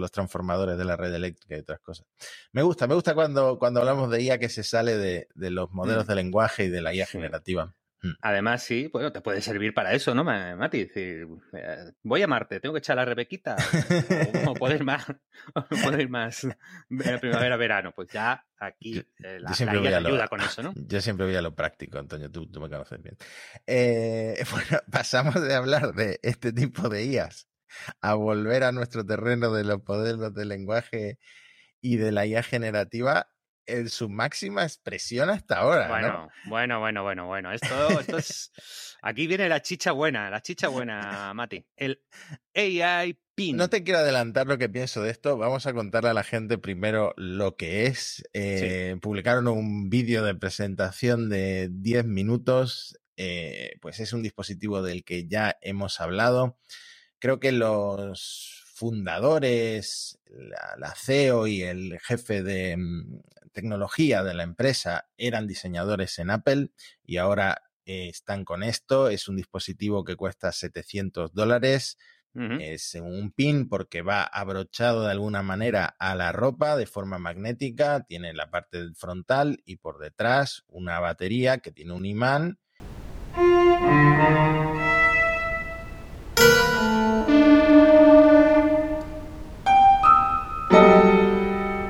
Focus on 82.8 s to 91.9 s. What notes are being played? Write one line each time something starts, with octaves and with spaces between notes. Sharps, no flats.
F4
D3
D#3
E5
A#3 A#4 B4
A3
D4 D#4
G5
D#6 E6
F#3 G3 A4 D#5